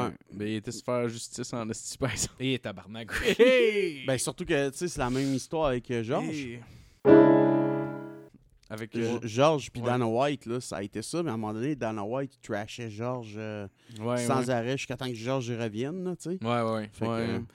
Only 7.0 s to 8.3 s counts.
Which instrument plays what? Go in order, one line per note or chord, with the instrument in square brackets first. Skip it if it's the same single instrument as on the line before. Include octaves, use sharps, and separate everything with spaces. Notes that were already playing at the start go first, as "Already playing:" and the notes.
[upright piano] C#3 G#3 D4 E4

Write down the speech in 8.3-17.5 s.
Avec euh, Georges puis Ouais. Dana White, là, ça a été ça, mais à un moment donné, Dana White il trashait Georges euh, ouais, sans ouais. arrêt jusqu'à temps que Georges y revienne, là, tu sais. Ouais, ouais. Que, euh,